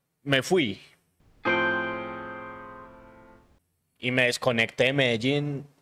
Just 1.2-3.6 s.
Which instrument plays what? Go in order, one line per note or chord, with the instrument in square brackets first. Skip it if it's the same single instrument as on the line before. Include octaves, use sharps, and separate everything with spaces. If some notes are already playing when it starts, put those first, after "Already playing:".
[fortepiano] A2 F3 C4 [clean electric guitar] G#4 C5 G5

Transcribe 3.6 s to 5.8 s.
y me desconecté de Medellín